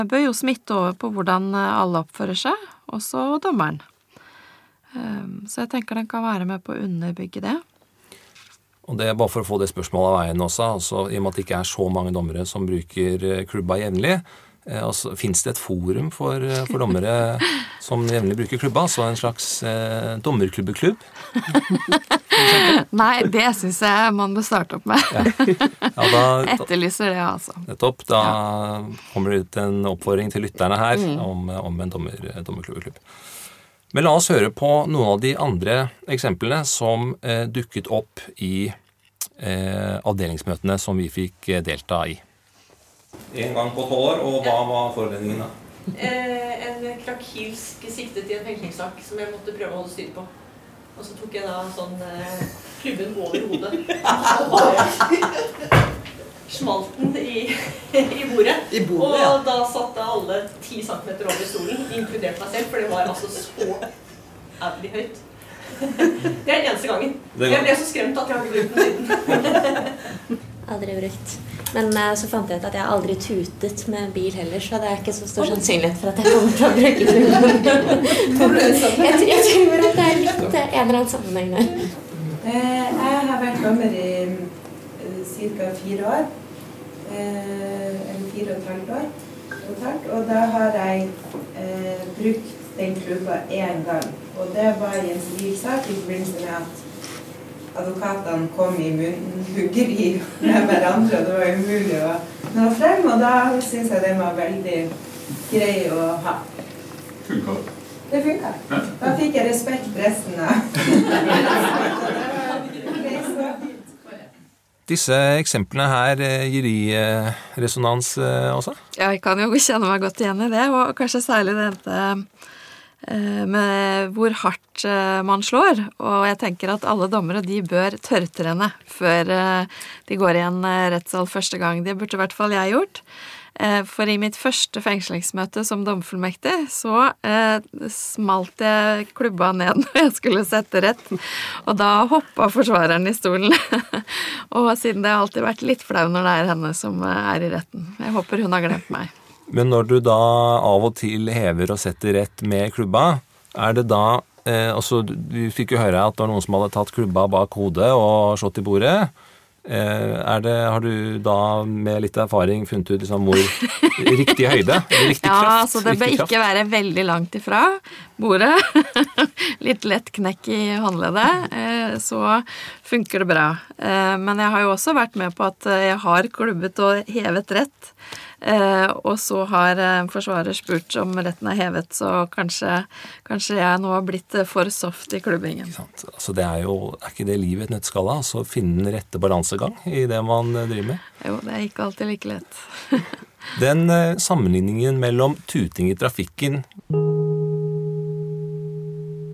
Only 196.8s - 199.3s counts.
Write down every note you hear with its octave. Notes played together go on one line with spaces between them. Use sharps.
D#3 G#4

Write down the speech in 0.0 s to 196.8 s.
bør jo smitte over på hvordan alle oppfører seg, også dommeren. Så jeg tenker den kan være med på å underbygge det. Og det er Bare for å få det spørsmålet av veien også, altså, i og med at det ikke er så mange dommere som bruker eh, klubba jevnlig, eh, altså, fins det et forum for, eh, for dommere som jevnlig bruker klubba? Så en slags eh, dommerklubbeklubb? Nei, det syns jeg man bør starte opp med. Ja, Ja, da, Etterlyser det, altså. nettopp. Da kommer det ut en oppfordring til lytterne her Mm. om, om en dommer, dommerklubbeklubb. Men la oss høre på noen av de andre eksemplene som eh, dukket opp i eh, avdelingsmøtene som vi fikk eh, delta i. En gang på tolv år, og hva var forberedningen da? Eh, en krakilsk siktet i en fengslingssak som jeg måtte prøve å holde styr på. Og så tok jeg da sånn eh, klubben over hodet. Smalt den i, i bordet. I bordet, og ja. da satt alle ti centimeter over stolen, inkludert meg selv, for det var altså så ærlig høyt. Det er den eneste gangen. Den. Jeg ble så skremt at jeg har ikke brukt den siden. Aldri brukt. Men eh, så fant jeg ut at jeg aldri tutet med bil heller, så det er ikke så stor sannsynlighet for at jeg kommer til å bruke tuben. jeg, jeg tror at det er litt eh, en eller annen sammenheng der. Eh, Jeg har vært dommer i ca. fire år. Eh, Eller fire og et halvt år. totalt. Og da har jeg eh, brukt den klubba én gang. Og det var i en sivilsak i forbindelse med at advokatene kom i munnhuggeri med hverandre, og det var umulig å nå frem. Og da syns jeg den var veldig grei å ha. Funka det? Det funka. Da fikk jeg respekt resten av Disse eksemplene her, eh, gir de resonans eh, også? Jeg kan jo kjenne meg godt igjen i det, og kanskje særlig dette eh, med hvor hardt man slår. Og jeg tenker at alle dommere de bør tørrtrene før de går i en rettssal første gang. Det burde i hvert fall jeg gjort. Eh, For i mitt første fengslingsmøte som domfullmektig så eh, smalt jeg klubba ned når jeg skulle sette rett, og da hoppa forsvareren i stolen. og siden det har alltid vært litt flau når det er henne som eh, er i retten. Jeg håper hun har glemt meg. Men når du da av og til hever og setter rett med klubba, er det da eh, altså, Du fikk jo høre at det var noen som hadde tatt klubba bak hodet og slått i bordet. Eh, er det, har du da med litt erfaring funnet ut liksom hvor riktig høyde? riktig riktig ja, kraft? altså det bør ikke være veldig langt ifra bordet. Litt lett knekk i håndleddet, eh, så funker det bra. Eh, Men jeg har jo også vært med på at jeg har klubbet og hevet rett. Eh, Og så har eh, forsvarer spurt om retten er hevet, så kanskje, kanskje jeg nå har blitt eh, for soft i klubbingen. Altså, det er jo er ikke det livet et nøtteskall? da? Altså finne den rette balansegang i det man driver med? Jo, det er ikke alltid like lett. Den sammenligningen mellom tuting i trafikken